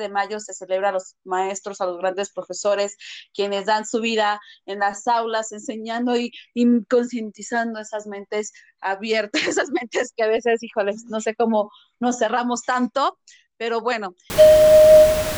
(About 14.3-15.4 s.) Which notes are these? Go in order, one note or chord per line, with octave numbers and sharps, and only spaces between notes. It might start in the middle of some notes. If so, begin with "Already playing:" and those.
D#5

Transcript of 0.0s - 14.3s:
de mayo se celebra a los maestros, a los grandes profesores, quienes dan su vida en las aulas, enseñando y, y concientizando esas mentes abiertas, esas mentes que a veces, híjoles, no sé cómo nos cerramos tanto, pero bueno,